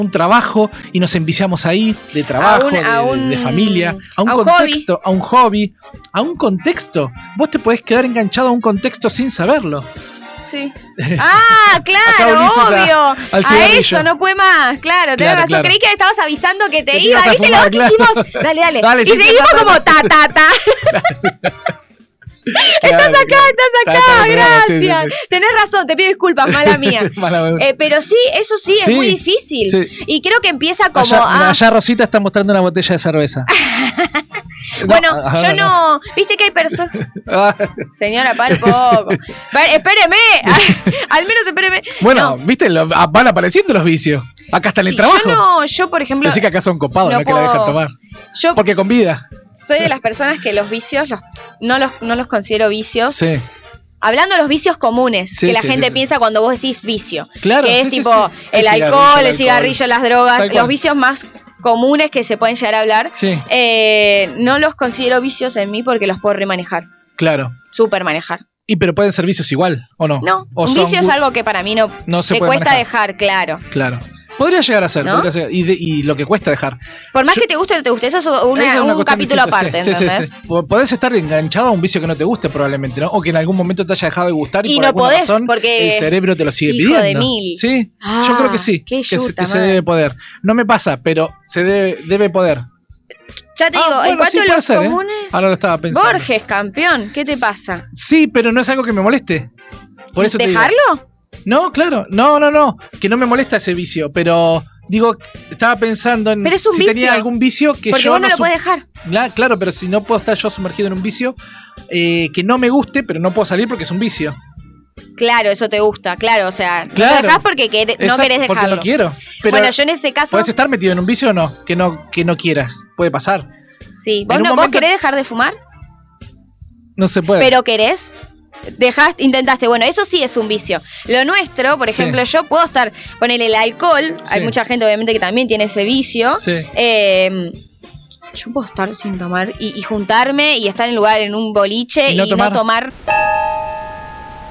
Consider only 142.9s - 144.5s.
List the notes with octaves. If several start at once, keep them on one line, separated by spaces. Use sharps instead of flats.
D#5 G#5 A5 E7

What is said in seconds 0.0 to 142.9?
un trabajo y nos enviciamos ahí, de trabajo, un- de, familia, a un a un contexto, a un hobby, a un contexto. Vos te podés quedar enganchado a un contexto sin saberlo. sí. Ah, claro, a- obvio. A, eso no puede más. Claro, tenés Claro, razón. claro. Creí que estabas avisando que te Que iba. ¿Viste fumar, lo que hicimos? Dale, dale. Dale, y sí, seguimos como ta, ta, ta. Estás Estás acá, estás acá. Gracias. Sí, Tenés razón, te pido disculpas, mala mía. Mala. Eh, pero sí, eso sí, es muy difícil. Y creo que empieza como. allá, ah, allá Rosita está mostrando una botella de cerveza. bueno, No, ah, yo no. Viste que hay personas. Señora, para un poco. Espéreme. Al menos espéreme. bueno, No. viste, Lo- van apareciendo los vicios. Acá está en el Sí, trabajo. Yo no, yo por ejemplo, Decí que acá son copados, no no, que la dejan tomar. yo Porque con vida. soy de las personas que los vicios los, no, los, no los considero vicios. Sí. Hablando de los vicios comunes, Sí, que la sí, gente sí, sí. piensa cuando vos decís vicio. Claro. que es sí, sí, tipo sí. el, alcohol, el cigarrillo, las drogas, cual. los vicios más comunes que se pueden llegar a hablar. Sí, Eh, no los considero vicios en mí porque los puedo remanejar, claro. súper manejar. Y pero pueden ser vicios igual, ¿o no? No, ¿O un son vicio es gu- algo que para mí no, No se te puede cuesta manejar. dejar, claro. Claro. Podría llegar a ser. ¿No? podría ser. Y, de- y lo que cuesta dejar. Por más Yo- que te guste o no te guste, eso es una- Esa es una un capítulo distinta, aparte, sí, sí, sí, Podés estar enganchado a un vicio que no te guste probablemente, ¿no? O que en algún momento te haya dejado de gustar y, Y por no alguna podés, razón porque- el cerebro te lo sigue hijo de pidiendo. mil. Sí, Ah, yo creo que sí. qué que se, yuta, que se debe poder. No me pasa, pero se debe, debe poder. Ya te Ah, digo, en bueno, cuanto sí a los ser, ¿eh? comunes. Ahora lo estaba pensando. Borges, campeón, ¿qué te pasa? Sí, pero no es algo que me moleste. Por eso. ¿Dejarlo? No, claro. No, no, no. Que no me molesta ese vicio, pero digo, estaba pensando en Pero es un si vicio. tenía algún vicio que Porque yo vos no lo su- puedes dejar. La- claro, pero si no puedo estar yo sumergido en un vicio eh, que no me guste, pero no puedo salir porque es un vicio. Claro, eso te gusta, claro. O sea, no Claro. lo dejás porque no querés Porque dejarlo. no quiero. Pero bueno, yo en ese caso, ¿Puedes estar metido en un vicio o no? Que no, que no quieras. Puede pasar. sí. ¿Vos, no, ¿Vos momento- querés dejar de fumar? No se puede. Pero querés. Dejaste, intentaste. Bueno, eso sí es un vicio. Lo nuestro, por Sí. ejemplo, yo puedo estar. Poner el alcohol. Hay mucha gente, obviamente, que también tiene ese vicio. Sí. Eh, yo puedo estar sin tomar y, y juntarme y estar en lugar en un boliche Y y no no tomar.